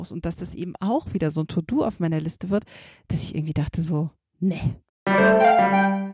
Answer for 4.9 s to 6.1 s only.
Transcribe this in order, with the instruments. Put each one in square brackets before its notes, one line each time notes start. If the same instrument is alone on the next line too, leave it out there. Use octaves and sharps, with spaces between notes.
[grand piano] G3
[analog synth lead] D5
[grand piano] A3 [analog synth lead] C5
[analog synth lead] G5
F5
[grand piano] G3
[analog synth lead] G5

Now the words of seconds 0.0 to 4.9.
muss und dass das eben auch wieder so ein To-Do auf meiner Liste wird, dass ich irgendwie dachte so, nee,